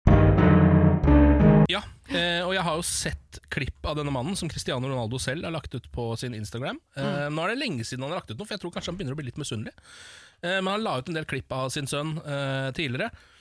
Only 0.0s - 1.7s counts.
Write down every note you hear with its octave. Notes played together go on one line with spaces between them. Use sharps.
A#1 G2 D#3
F2 D3 D#3 F#3
C#2 D4
F#1 D#3 G#3